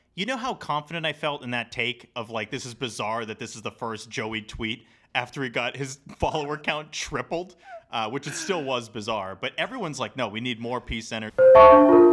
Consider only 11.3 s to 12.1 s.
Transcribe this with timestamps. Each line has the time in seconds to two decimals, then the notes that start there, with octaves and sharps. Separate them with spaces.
11.38 C5
11.55 E5 A5 C#6
11.72 D4
11.89 F4 A#4